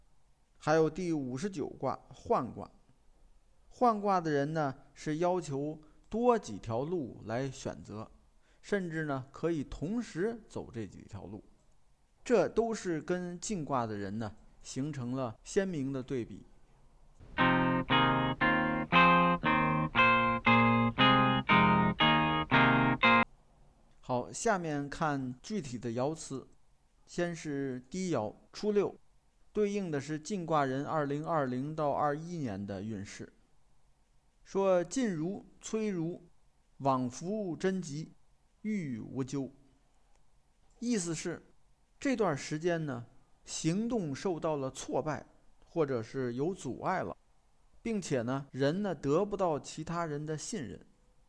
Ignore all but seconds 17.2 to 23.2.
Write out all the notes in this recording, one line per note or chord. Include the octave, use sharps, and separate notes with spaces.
C3 F3 C4 D#4
C3 D#3 A#3 D#4 G#4
D#2 D#3 C4 F4
F3 C4 G#4 C5
D#2 D#3 C4
A#2 A#3 G#4 C5
A#2 A#3 G#4 C5
C2 C3 G#3 C4 G#4
F2 C3 G#3 D#4 A#4
D#2 D#3 A#3 D#4 G#4
C3 D#3 A#3 D#4 G#4
A#2 A#3 G#4 C5